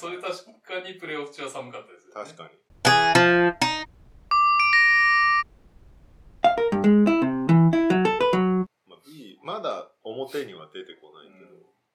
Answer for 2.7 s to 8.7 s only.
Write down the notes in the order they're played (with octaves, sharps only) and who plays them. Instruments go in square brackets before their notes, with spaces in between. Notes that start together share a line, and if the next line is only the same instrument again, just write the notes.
[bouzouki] E3 G#4
F3
D#4
[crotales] D6
D7
A#6
[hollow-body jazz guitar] F5
A#4
G2
G#3
E4
C3
E3
E4
F#3
A4
B4
F#3